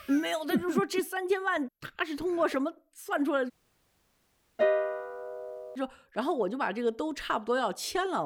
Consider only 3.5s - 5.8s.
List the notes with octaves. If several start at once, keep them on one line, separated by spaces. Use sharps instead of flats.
G4 B4 D#5 F5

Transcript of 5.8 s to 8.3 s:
就然后我就把这个都差不多要签了。